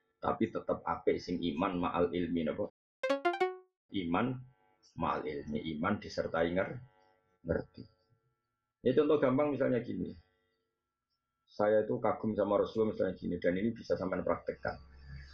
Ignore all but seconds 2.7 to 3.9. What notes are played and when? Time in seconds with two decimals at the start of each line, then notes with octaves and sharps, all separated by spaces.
3.03 C5
3.10 C#4 C#5
3.25 F4 F5
3.33 G5
3.40 F#4 F#5